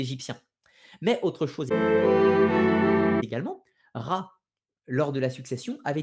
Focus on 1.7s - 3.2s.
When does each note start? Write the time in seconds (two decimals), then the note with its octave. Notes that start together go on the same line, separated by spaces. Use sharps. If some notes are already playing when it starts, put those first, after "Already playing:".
Already playing: F#2 E3 A3 A4 C5
2.03 G4 B4
2.50 F#4 A4
2.82 G4